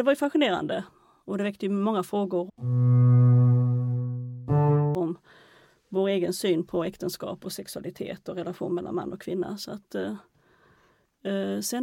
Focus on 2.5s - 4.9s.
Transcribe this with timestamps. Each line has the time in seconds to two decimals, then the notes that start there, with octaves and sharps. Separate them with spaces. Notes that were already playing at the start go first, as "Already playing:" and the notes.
2.62 B2
4.49 D3